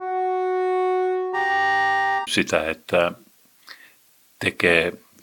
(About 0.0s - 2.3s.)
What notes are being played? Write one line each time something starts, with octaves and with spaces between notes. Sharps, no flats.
F#4
G4 A#5